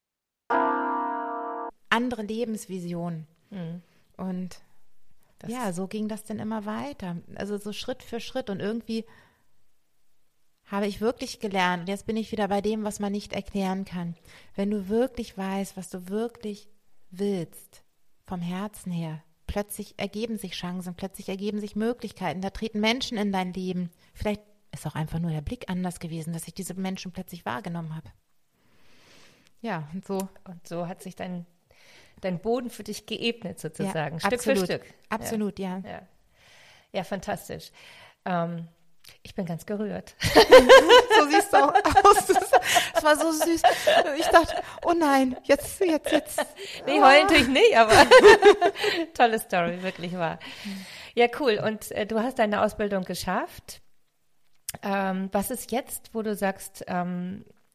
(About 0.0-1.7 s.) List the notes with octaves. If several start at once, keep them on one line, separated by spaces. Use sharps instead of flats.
A#3 C4 D4 E4